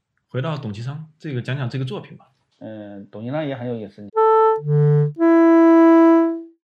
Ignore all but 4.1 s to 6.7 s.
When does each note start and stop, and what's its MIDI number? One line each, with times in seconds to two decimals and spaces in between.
4.15 4.55 69
4.60 5.04 50
5.19 6.50 64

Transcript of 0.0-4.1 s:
回到董其昌，这个讲讲这个作品吧。嗯，董其昌也很有意思。